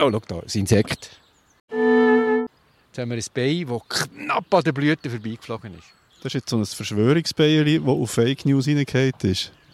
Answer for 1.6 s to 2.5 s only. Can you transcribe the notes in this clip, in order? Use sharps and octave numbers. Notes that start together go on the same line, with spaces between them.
B3 A4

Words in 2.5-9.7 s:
Jetzt haben wir ein Bein, das knapp an der Blüte vorbeigeflogen ist. Das ist jetzt so ein Verschwörungsbeil, das auf Fake News reingefallen ist.